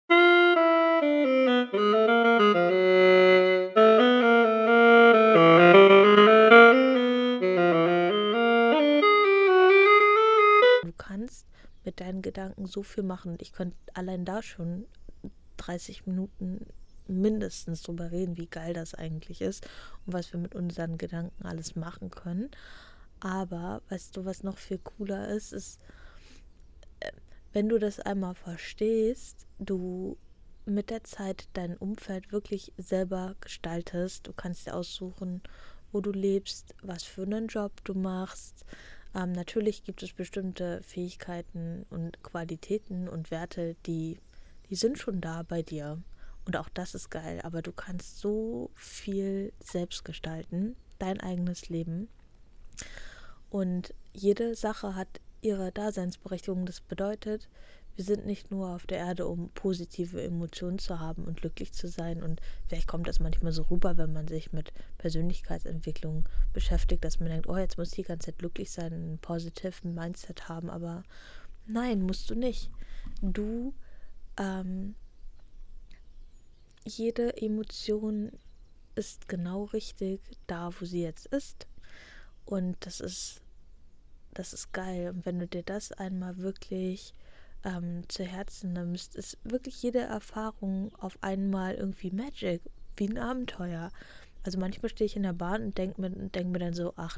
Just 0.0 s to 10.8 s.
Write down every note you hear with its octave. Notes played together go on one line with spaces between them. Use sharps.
F4
E4
D4
C4
B3
G3
G#3
A3
A#3
A#3
G#3
F3
F#3
A3
B3
A#3
A3
A#3
A3
E3
F3
G3
G3
G#3
G#3
A3
A#3
C4
B3
F#3
F3
E3
F3
G#3
A#3
D#4
D4
G#4
G4
F#4
G4
G#4
G#4
A4
G#4
B4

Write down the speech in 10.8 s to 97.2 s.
Du kannst mit deinen Gedanken so viel machen. Ich könnte allein da schon 30 Minuten mindestens drüber reden, wie geil das eigentlich ist und was wir mit unseren Gedanken alles machen können. Aber weißt du, was noch viel cooler ist, ist, wenn du das einmal verstehst, du mit der Zeit dein Umfeld wirklich selber gestaltest. Du kannst dir aussuchen, wo du lebst, was für einen Job du machst, ähm, natürlich gibt es bestimmte Fähigkeiten und Qualitäten und Werte, die, die sind schon da bei dir. Und auch das ist geil, aber du kannst so viel selbst gestalten, dein eigenes Leben. Und jede Sache hat ihre Daseinsberechtigung. Das bedeutet, wir sind nicht nur auf der Erde, um positive Emotionen zu haben und glücklich zu sein. Und vielleicht kommt das manchmal so rüber, wenn man sich mit Persönlichkeitsentwicklung beschäftigt, dass man denkt, oh, jetzt muss ich die ganze Zeit glücklich sein, einen positiven Mindset haben. Aber nein, musst du nicht. Du, ähm, jede Emotion ist genau richtig da, wo sie jetzt ist. Und das ist, das ist geil. Und wenn du dir das einmal wirklich ähm, zu Herzen nimmst, ist wirklich jede Erfahrung auf einmal irgendwie Magic, wie ein Abenteuer. Also manchmal stehe ich in der Bahn und denke mir, denk mir dann so, ach